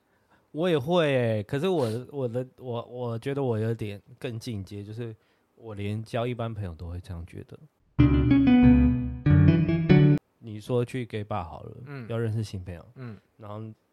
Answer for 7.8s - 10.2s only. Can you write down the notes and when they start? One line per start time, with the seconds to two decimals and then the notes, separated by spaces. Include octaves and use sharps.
7.99 C#2 B2 D4
8.14 D4
8.31 C#4
8.47 B3
8.63 C#2 B2
9.26 F#2 D3
9.48 E3
9.69 E3
9.89 D3 F#3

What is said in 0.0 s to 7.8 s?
我也会诶、欸，可是我的我的我我觉得我有点更进阶，就是我连交一般朋友都会这样觉得。